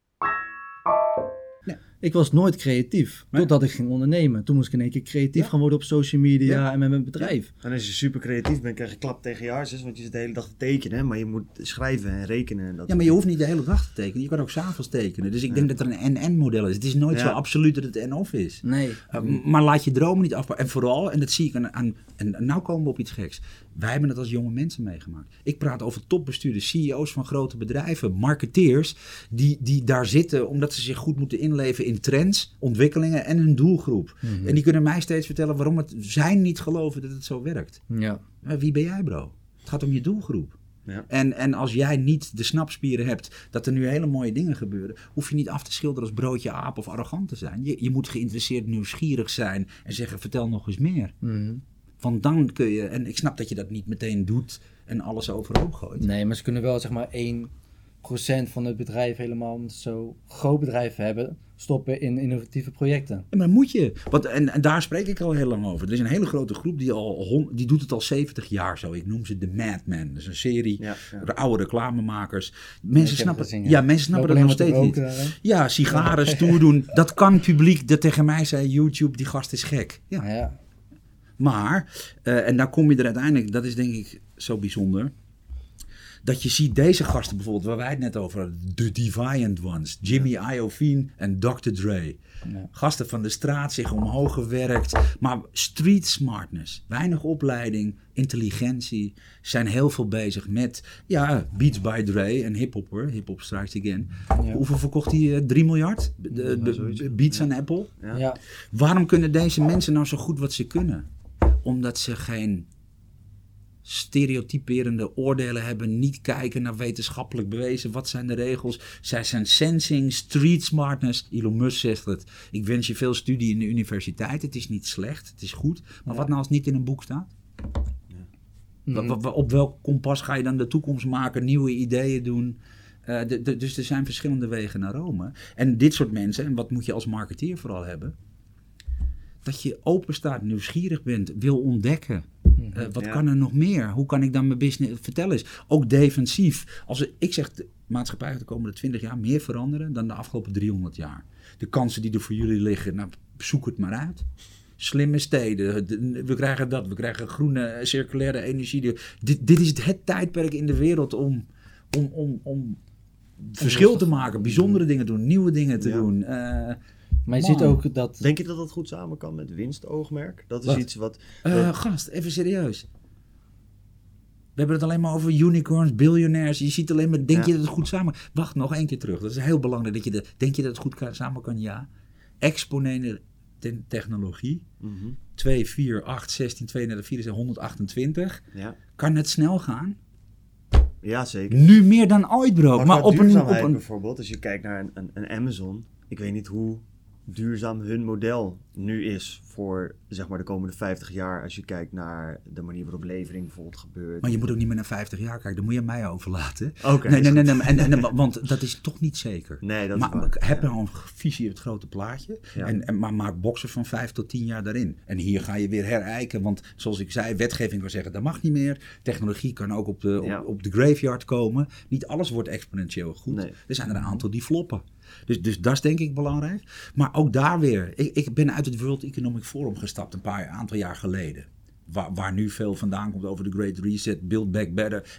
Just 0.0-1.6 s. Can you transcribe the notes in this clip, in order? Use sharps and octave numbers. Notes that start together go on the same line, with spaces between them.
C#6 E6 G#6 A#6
D#5 E5 A5 B5 C#6 D6
C5